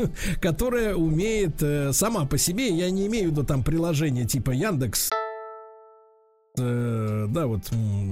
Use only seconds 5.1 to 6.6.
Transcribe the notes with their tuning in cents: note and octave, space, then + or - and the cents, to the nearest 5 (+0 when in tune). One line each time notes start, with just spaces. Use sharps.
A4 +0 E5 +0